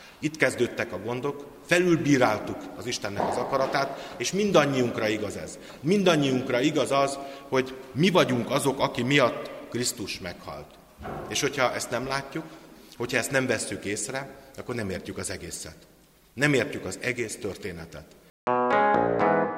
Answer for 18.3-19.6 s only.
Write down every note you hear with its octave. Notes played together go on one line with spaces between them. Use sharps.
B2
G#3 C#4
A#1
G#2 E3 B3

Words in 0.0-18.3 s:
Itt kezdődtek a gondok, felülbíráltuk az Istennek az akaratát, és mindannyiunkra igaz ez. Mindannyiunkra igaz az, hogy mi vagyunk azok, aki miatt Krisztus meghalt. És hogyha ezt nem látjuk, hogyha ezt nem vesszük észre, akkor nem értjük az egészet. Nem értjük az egész történetet.